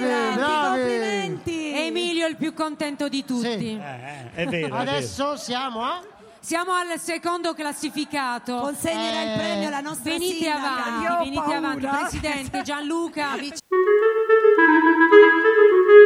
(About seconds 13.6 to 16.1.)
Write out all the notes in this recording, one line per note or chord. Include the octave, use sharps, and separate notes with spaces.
F#4
G#4
A4
A4
G#4
E4
D#4
E4
E4
E4
G#4
E4
A4
G#4
F#4
G#4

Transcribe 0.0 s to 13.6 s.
Bravi, bravi. complimenti. Emilio è il più contento di tutti. Sì. eh, è vero, è vero. Adesso siamo a Siamo al secondo classificato. Consegnerà il premio alla nostra Venite sindaca. avanti, venite paura. avanti, Presidente Gianluca.